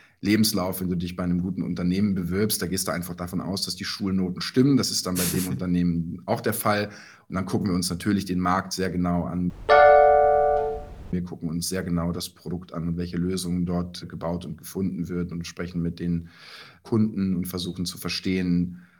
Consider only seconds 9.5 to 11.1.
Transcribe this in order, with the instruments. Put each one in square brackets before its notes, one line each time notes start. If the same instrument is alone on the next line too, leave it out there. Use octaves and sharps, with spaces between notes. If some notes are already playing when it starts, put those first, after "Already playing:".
[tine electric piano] A4 D5 F5 F#5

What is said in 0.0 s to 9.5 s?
Lebenslauf, wenn du dich bei einem guten Unternehmen bewirbst, da gehst du einfach davon aus, dass die Schulnoten stimmen. Das ist dann bei dem Unternehmen auch der Fall. Und dann gucken wir uns natürlich den Markt sehr genau an.